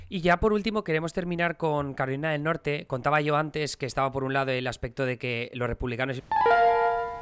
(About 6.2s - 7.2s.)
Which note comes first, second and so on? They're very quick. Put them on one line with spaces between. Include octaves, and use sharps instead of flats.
A5 G#5 B5 A#4 F5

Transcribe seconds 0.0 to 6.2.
Y ya por último queremos terminar con Carolina del Norte. Contaba yo antes que estaba por un lado el aspecto de que los republicanos y